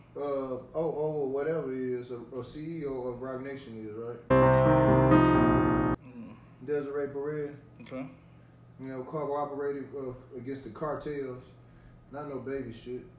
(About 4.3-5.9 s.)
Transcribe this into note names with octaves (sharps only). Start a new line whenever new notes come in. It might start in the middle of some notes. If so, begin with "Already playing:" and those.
Already playing: C2 C4
C3
D#3
C2
F3 D#4
A#1
A#1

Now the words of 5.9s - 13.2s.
Mm, Desiree Perez. okay. You know, cooperated uh, against the cartels. Not no baby shit,